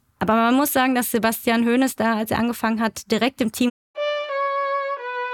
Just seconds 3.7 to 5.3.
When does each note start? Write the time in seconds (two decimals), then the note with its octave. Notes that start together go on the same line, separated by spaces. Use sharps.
3.97 D5
4.31 C#5
5.00 B4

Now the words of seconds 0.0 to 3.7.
Aber man muss sagen, dass Sebastian Hoeneß da, als er angefangen hat, direkt dem Team